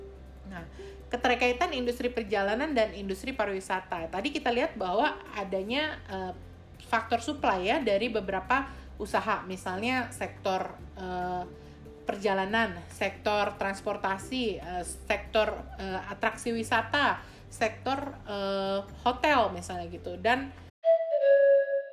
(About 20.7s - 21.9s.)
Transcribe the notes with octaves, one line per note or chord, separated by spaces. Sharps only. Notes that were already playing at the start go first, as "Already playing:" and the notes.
E5
D5
C#5